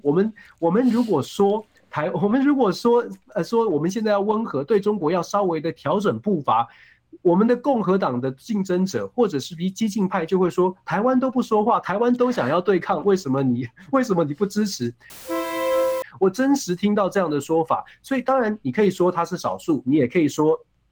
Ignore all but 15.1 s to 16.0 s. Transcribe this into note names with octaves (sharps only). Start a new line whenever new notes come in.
E4 C5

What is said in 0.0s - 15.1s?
我们我们如果说台，我们如果说呃说我们现在要温和，对中国要稍微的调整步伐。我们的共和党的竞争者或者是比激进派就会说，台湾都不说话，台湾都想要对抗，为什么你 为什么你不支持？